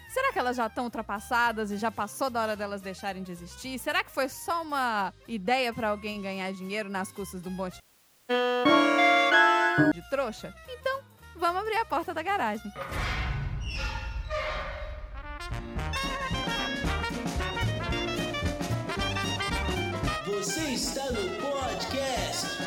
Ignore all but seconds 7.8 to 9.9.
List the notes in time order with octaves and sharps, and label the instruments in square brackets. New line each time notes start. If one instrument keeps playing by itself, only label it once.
[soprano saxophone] B3
[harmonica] A#3 C#5 [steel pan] D4 E4 [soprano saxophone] C#6
[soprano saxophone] F5
[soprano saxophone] F4 [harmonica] A4 E5 [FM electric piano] F#6 G#6
[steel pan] D3 D#4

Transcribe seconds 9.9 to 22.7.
de trouxa? Então, vamos abrir a porta da garagem. Está no podcast